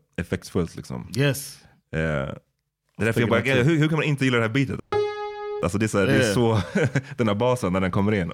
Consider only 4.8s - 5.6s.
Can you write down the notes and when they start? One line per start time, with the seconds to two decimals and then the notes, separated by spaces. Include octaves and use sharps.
4.92 G#4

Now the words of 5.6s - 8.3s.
Alltså det är så, här, det är Yeah. så den här basen när den kommer in.